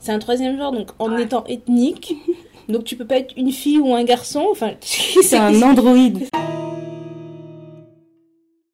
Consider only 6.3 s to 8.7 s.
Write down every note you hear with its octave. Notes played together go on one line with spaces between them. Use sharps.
A#2 D#3 D#4 E4 G4 A#5